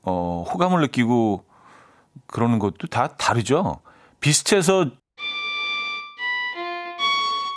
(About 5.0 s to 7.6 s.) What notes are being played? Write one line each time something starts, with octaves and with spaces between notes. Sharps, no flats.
D6
B5
F4
C#6